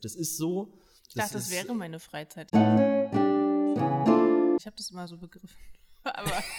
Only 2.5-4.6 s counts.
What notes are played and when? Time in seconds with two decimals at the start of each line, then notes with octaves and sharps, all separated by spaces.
2.53 A2 A3 B3 D#4 F#5
2.77 C#4
3.12 G3 D4 G4
3.76 C#3 E3 B3
4.06 A#3 D4 E4 F4 A4 C5